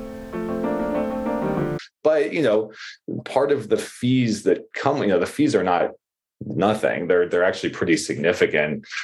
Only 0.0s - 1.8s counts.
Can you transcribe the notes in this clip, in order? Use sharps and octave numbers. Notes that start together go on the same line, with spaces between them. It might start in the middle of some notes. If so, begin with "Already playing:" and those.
Already playing: A3 C4
F3 A3
A3 C4
A#3 D4
A#3 D4
D4
A3 C4
A3 C4
A#3 D4
D#3 G3
D3 F3